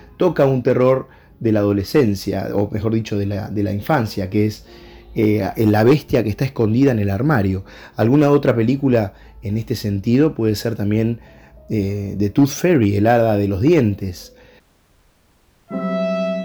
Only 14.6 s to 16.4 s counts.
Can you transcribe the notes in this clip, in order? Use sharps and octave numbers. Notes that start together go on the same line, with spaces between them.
F#3 G3 C4 E5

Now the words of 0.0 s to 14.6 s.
toca un terror de la adolescencia, o mejor dicho, de la, de la infancia, que es eh, la bestia que está escondida en el armario. Alguna otra película en este sentido puede ser también eh, The Tooth Fairy, el hada de los dientes,